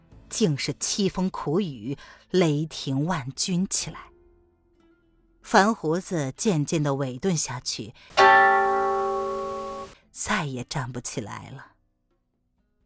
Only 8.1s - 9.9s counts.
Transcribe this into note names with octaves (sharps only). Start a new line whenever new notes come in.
A3 C#4 G4 A5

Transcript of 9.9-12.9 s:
再也站不起来了。